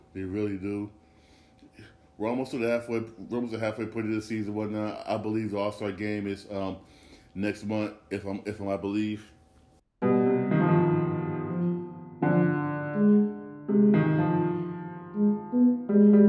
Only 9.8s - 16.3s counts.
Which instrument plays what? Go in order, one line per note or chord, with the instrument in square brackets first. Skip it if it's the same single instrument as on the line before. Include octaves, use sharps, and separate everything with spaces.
[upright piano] B2 [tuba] G3
[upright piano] C3
D#3
F3
D#3
[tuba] F3
[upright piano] D3 [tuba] F3
[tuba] G#3
[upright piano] C3 [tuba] G#3
[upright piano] D#3
F3
[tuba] G#3
B3
[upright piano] G3 [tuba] G#3
[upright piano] G3